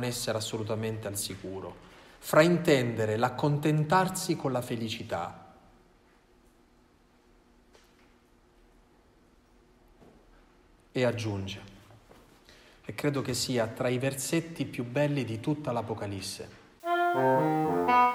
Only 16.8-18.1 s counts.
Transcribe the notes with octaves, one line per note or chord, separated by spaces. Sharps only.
F4
C3
D#3
F2
B3